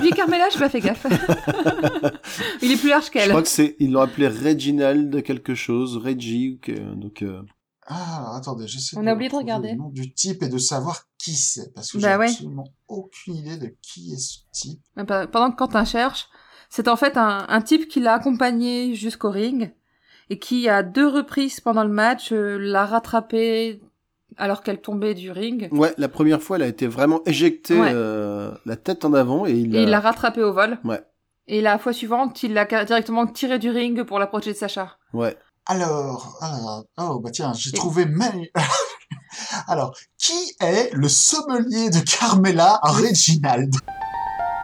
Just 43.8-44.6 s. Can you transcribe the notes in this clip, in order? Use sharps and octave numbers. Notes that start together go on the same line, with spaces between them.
G5
A5
A#5
G5
F5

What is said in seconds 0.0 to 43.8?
petit que Carmella, j'ai pas fait gaffe. Il est plus large je qu'elle. crois que c'est ils l'ont appelé Reginald quelque chose, Reggie, ou que- donc euh, Ah, attendez, j'essaie On a oublié de regarder. le nom du type et de savoir qui c'est. Parce que Bah j'ai ouais. absolument aucune idée de qui est ce type. Pendant que Quentin cherche, c'est en fait un, un type qui l'a accompagné jusqu'au ring et qui, à deux reprises pendant le match, euh, l'a rattrapé alors qu'elle tombait du ring. ouais, la première fois, elle a été vraiment éjectée Ouais. euh, la tête en avant et il, Et il a- l'a rattrapé au vol. Ouais. Et la fois suivante, il l'a directement tiré du ring pour l'approcher de Sacha. ouais. Alors, alors, oh, bah tiens, j'ai Et- trouvé Manu. alors, qui est le sommelier de Carmela à Reginald?